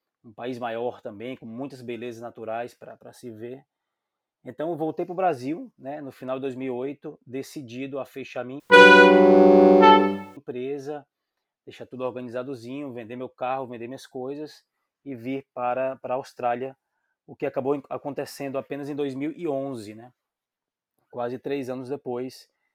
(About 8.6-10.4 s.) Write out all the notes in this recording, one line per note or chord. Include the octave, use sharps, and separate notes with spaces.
G2 F#3 B4
A4